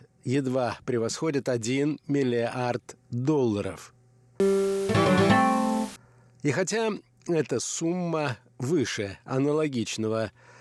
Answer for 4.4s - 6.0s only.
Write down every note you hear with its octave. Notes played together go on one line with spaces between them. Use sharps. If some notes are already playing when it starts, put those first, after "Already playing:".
Already playing: G3
A3
E3 G3
D3 F#3
E3 G3
A3 C4